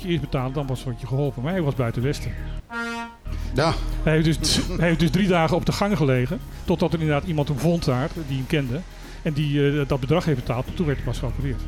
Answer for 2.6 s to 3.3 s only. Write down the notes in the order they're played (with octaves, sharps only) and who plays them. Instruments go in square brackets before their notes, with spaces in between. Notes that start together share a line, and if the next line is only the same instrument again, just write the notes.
[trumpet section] A#3